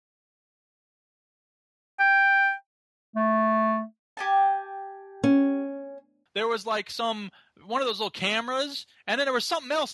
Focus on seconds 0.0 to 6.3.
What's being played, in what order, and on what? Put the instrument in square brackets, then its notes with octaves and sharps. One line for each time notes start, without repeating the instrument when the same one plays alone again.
[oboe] G5
[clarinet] A3
[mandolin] G4 G#5 A5
[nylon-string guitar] C#4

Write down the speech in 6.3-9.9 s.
There was like some one of those little cameras, and then there was something else